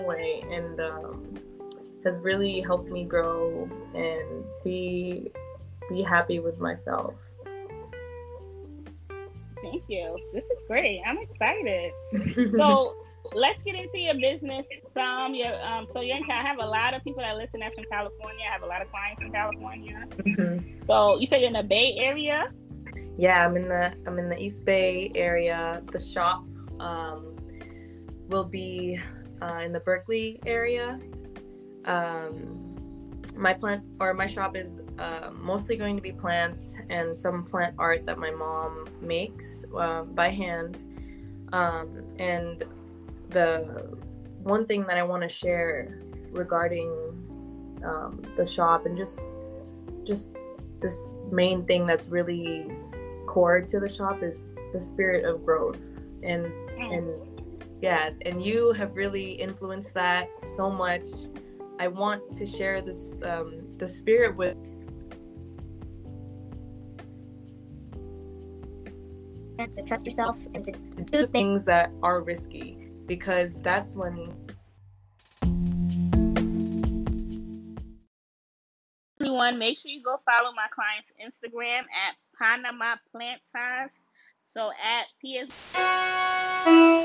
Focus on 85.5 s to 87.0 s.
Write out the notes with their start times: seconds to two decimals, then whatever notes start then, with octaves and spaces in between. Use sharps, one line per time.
85.73 F#4 C#5
86.66 E4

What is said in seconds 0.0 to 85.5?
way and um, has really helped me grow and be be happy with myself. Thank you. This is great. I'm excited. so let's get into your business some. Your um, so you I have a lot of people that listen that's from California. I have a lot of clients from California. Mm-hmm. So you say you're in the Bay Area. Yeah, I'm in the I'm in the East Bay area. The shop um, will be uh, in the Berkeley area. Um, my plant or my shop is uh, mostly going to be plants and some plant art that my mom makes uh, by hand. Um, and the one thing that I want to share regarding um, the shop and just just this main thing that's really core to the shop is the spirit of growth and mm. and yeah and you have really influenced that so much I want to share this um, the spirit with And to trust yourself and to, to do things that are risky because that's when everyone make sure you go follow my client's instagram at panama plantas so at p as